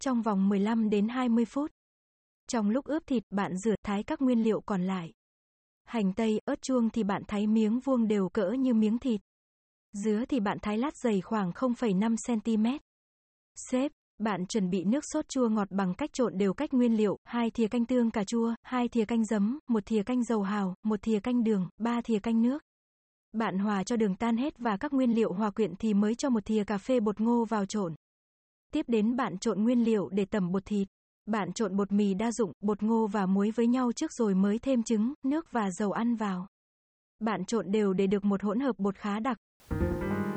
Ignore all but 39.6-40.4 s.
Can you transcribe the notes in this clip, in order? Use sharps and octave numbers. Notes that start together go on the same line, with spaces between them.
G2 D#3
F2 F3
G2 F3
G2 G3
G#3